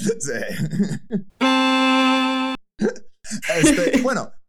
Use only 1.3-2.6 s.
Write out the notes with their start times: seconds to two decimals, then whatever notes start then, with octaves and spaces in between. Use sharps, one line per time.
1.41 C4 A5